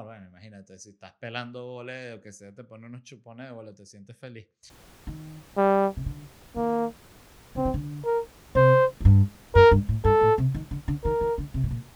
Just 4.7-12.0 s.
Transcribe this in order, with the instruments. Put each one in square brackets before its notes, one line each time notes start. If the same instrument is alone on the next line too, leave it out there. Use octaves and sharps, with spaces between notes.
[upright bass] D#3
[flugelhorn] G3
[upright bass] C3
D3
[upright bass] D#3 [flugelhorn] A#3
[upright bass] D3 [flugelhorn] C4
[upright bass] D#3
D3
[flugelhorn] A#4
[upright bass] C3 [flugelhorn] C5
[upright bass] A2
G2
[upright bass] F#2 [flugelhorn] A#4
[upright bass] G2
A2
[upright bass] G2 [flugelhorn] A4
[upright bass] A2
C3
D#3
D3
D3
[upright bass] D#3 [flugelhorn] A#4
[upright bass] D#3
D3
C3
A2
A#2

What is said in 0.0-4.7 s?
Bueno, imagínate, si estás pelando boles o que sea, te pone unos chupones de boles, te sientes feliz.